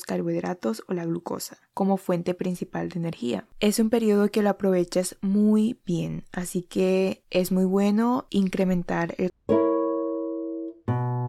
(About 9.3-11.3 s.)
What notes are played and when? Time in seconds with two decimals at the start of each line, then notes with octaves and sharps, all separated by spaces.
9.49 E4 A#4 C#5
10.88 B2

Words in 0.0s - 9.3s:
carbohidratos o la glucosa como fuente principal de energía. Es un periodo que lo aprovechas muy bien, así que es muy bueno incrementar el